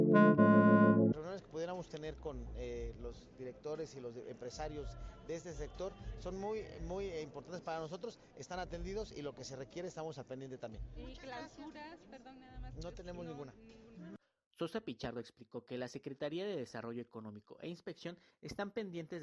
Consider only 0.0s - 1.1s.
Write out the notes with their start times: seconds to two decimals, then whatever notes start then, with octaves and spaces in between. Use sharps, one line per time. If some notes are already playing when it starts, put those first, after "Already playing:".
Already playing: D3 F3 A3
0.14 G#3
0.37 A2 F3 G#3 A3 C#4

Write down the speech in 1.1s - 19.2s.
reuniones que pudiéramos tener con eh, los directores y los empresarios de este sector son muy, muy importantes para nosotros, están atendidos y lo que se requiere estamos al pendiente también. ¿Y clausuras? Perdón, nada más. No tenemos ninguna. Sosa Pichardo explicó que la Secretaría de Desarrollo Económico e Inspección están pendientes